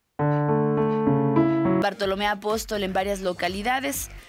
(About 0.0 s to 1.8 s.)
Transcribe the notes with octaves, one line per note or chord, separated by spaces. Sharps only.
D3
A3
A3
C#3
E4
F#3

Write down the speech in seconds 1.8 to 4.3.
Bartolomé Apóstol en varias localidades.